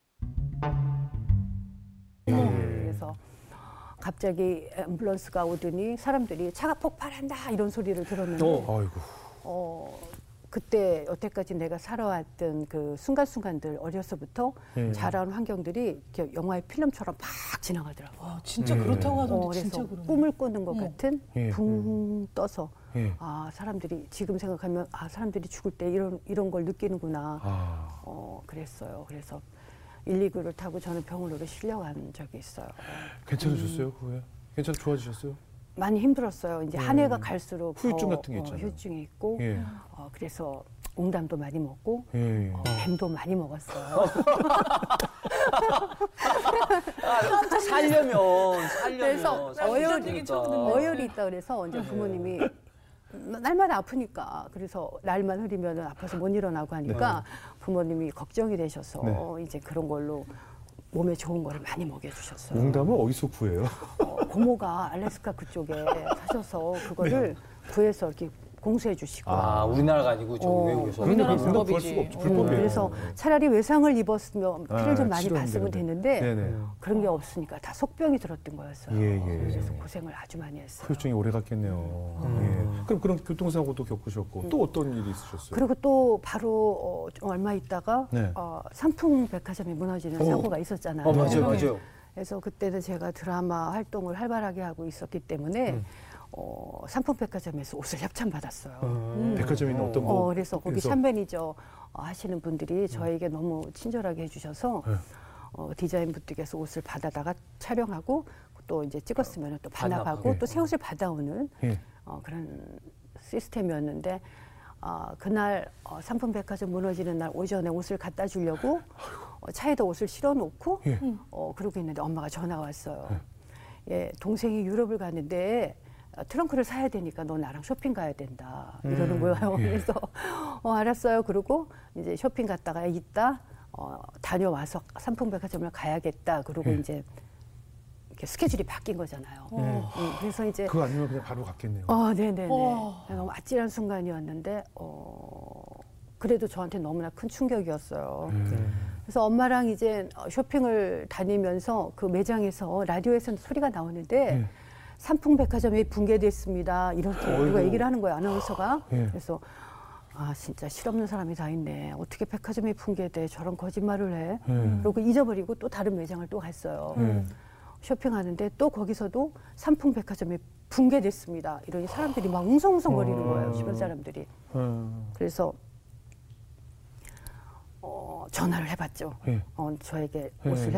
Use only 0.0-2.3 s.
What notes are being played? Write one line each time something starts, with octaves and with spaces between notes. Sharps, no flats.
B2
C#3
C#3
D3
C#3
A2
G2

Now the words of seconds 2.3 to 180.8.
예. 그래서 갑자기 앰뷸런스가 오더니 사람들이 차가 폭발한다 이런 소리를 들었는데 어. 아이고. 어, 그때 여태까지 내가 살아왔던 그 순간순간들 어려서부터 예. 자라온 환경들이 이렇게 영화의 필름처럼 막 지나가더라고요. 와, 진짜 네. 그렇다고 하던데 어, 그래서 진짜 그러네. 꿈을 꾸는 것 같은 예. 붕 떠서 예. 아 사람들이 지금 생각하면 아 사람들이 죽을 때 이런 이런 걸 느끼는구나. 아. 어 그랬어요. 그래서 119를 타고 저는 병원으로 실려간 적이 있어요. 괜찮으셨어요? 그 후에? 괜찮 좋아지셨어요? 많이 힘들었어요. 이제 한 해가 갈수록 음. 후유증 더, 같은 게 있잖아요. 후유증이 있고 예. 어, 그래서 옹담도 많이 먹고 예. 예. 어, 뱀도 많이 먹었어요. 아, 살려면 살려면 그래서 어혈이 듣는 어혈이 있다 그래서 이제 부모님이 날마다 아프니까 그래서 날만 흐리면 아파서 못 일어나고 하니까 부모님이 걱정이 되셔서 네. 이제 그런 걸로 몸에 좋은 거를 많이 먹여주셨어요. 농담은 어디서 구해요? 어, 고모가 알래스카 그쪽에 사셔서 그거를 구해서 이렇게 공수해 주시고 아 우리나라가 아니고 저기 어, 외국에서. 우리나라 불법이지. 수가 없죠. 어, 불법이에요. 그래서 차라리 외상을 입었으면 피를 아, 좀 많이 봤으면 되는데. 됐는데 네네. 그런 게 없으니까 다 속병이 들었던 거였어요. 예, 예. 그래서 고생을 아주 많이 했어요. 후유증이 오래 갔겠네요. 예. 그럼 그런 교통사고도 겪으셨고 또 어떤 일이 있으셨어요? 그리고 또 바로 어, 좀 얼마 있다가 네. 어, 삼풍 백화점이 무너지는 어. 사고가 있었잖아요. 어, 맞아요, 맞아요. 그래서 그때는 제가 드라마 활동을 활발하게 하고 있었기 때문에 음. 어, 삼풍 백화점에서 옷을 협찬 받았어요. 음. 백화점에 있는 어떤 어, 거? 그래서 거기 그래서- 샵 매니저 어, 하시는 분들이 저에게 너무 친절하게 해주셔서 네. 어, 디자인 부틱에서 옷을 받아다가 촬영하고 또 이제 찍었으면 또 반납하고. 반납하고 또새 옷을 받아오는 예. 어, 그런 시스템이었는데 어, 그날 어, 상품백화점 무너지는 날 오전에 옷을 갖다 주려고 어, 차에다 옷을 실어 놓고 예. 어, 그러고 있는데 엄마가 전화가 왔어요. 예, 동생이 유럽을 가는데 어, 트렁크를 사야 되니까 너 나랑 쇼핑 가야 된다 이러는 거예요. 예. 그래서 어, 알았어요. 그러고 이제 쇼핑 갔다가 있다 어, 다녀와서 상품백화점을 가야겠다. 그러고 예. 이제 이렇게 스케줄이 바뀐 거잖아요. 네. 음, 그래서 이제 그거 아니면 그냥 바로 갔겠네요. 어, 네네네. 와. 너무 아찔한 순간이었는데, 어, 그래도 저한테 너무나 큰 충격이었어요. 음. 그래서 엄마랑 이제 어, 쇼핑을 다니면서 그 매장에서 라디오에서 소리가 나오는데, 네. 삼풍백화점이 붕괴됐습니다. 이렇게 누가 얘기를 하는 거예요, 아나운서가. 예. 그래서, 아, 진짜 실없는 사람이 다 있네. 어떻게 백화점이 붕괴돼. 저런 거짓말을 해. 예. 그리고 잊어버리고 또 다른 매장을 또 갔어요. 예. 쇼핑하는데 또 거기서도 삼풍 백화점이 붕괴됐습니다. 이러니 사람들이 막 웅성웅성 거리는 어. 거예요. 주변 사람들이. 어. 그래서 어, 전화를 해봤죠. 예. 어, 저에게 예, 옷을 예.